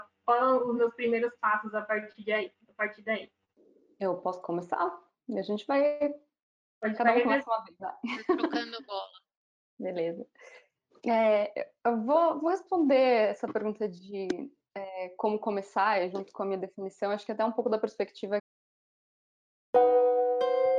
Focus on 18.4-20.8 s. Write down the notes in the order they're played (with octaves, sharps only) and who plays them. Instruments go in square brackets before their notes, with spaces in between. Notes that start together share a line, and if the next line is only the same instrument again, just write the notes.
[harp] D#4 [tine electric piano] B4 F#5
[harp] C5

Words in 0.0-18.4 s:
quais são os meus primeiros passos a partir, de aí, a partir daí? Eu posso começar? E a gente vai. Pode Cada um começa uma vez. Trocando bola. Beleza. É, eu vou, vou responder essa pergunta de é, como começar, junto com a minha definição, acho que até um pouco da perspectiva